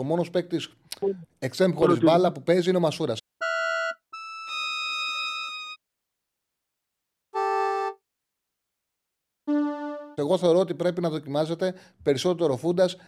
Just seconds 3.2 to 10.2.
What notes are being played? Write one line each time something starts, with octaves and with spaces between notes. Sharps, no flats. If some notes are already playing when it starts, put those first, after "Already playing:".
E5 F6 F#6
E6
D#6
G4 A4 A5
D4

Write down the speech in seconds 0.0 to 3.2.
Ο μόνος παίκτης εξτρεμ χωρίς μπάλα που παίζει είναι ο Μασούρας.